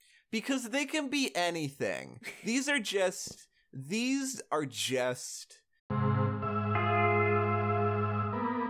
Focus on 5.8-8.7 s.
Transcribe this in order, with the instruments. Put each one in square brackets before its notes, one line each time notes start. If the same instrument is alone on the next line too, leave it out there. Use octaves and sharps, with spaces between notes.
[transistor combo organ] G#2 C3
G#2 E5
[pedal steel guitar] F4 G#4
[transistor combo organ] A#3 B3